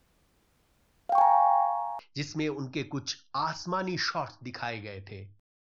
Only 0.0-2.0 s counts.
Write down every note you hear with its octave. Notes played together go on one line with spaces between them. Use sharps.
F5 G5 G#5 A#5 C#6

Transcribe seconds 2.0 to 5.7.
जिसमें उनके कुछ आसमानी शॉट्स दिखाए गए थे।